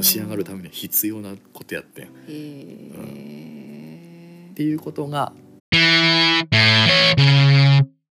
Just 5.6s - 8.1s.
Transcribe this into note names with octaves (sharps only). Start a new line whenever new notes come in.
E3
A2
E3 C#5
C#3